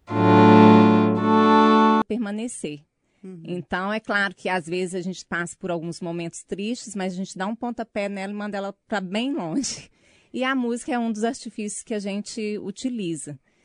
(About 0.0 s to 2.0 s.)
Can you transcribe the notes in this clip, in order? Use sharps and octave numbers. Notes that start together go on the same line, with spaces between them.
A2 F#3 A3 D4 F4
A3 D4 F#4 A4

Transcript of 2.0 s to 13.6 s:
permanecer. Então, é claro que às vezes a gente passa por alguns momentos tristes, mas a gente dá um pontapé nela e manda ela para bem longe. E a música é um dos artifícios que a gente utiliza.